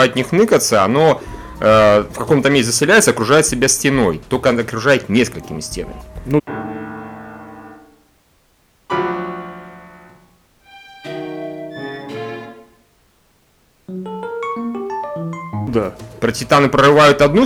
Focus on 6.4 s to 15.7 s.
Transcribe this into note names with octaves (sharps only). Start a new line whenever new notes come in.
G1 D#2 A2
D2 F3 F#3 B5 D6
G5
D#3 F#3 D#4 E5
C#3 A6
A#2 C#4 F4 A4
F#3
A4
A#4
C#6
A#3
G4
A5
D5
E3
C6
G#2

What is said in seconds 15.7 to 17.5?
да. Про титаны прорывают одну